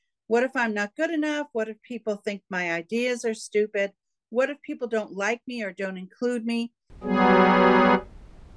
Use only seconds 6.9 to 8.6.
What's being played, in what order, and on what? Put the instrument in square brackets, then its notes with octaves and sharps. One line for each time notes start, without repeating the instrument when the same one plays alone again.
[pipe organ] F#3 G3 B3 G#4